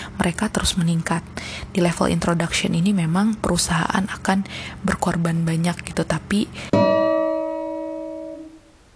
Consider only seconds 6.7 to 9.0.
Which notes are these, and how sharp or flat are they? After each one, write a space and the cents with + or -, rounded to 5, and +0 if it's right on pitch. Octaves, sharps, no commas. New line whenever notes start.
D#4 +40 D5 -30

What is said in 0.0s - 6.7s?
mereka terus meningkat. Di level introduction ini memang perusahaan akan berkorban banyak gitu, tapi